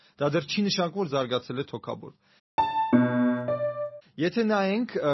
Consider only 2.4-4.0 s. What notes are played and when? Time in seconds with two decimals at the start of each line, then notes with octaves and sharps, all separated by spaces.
2.58 A5
2.93 B2
3.48 D5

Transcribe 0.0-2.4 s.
դա դեռ չի նշանակում, որ զարգացել է թոքաբոր։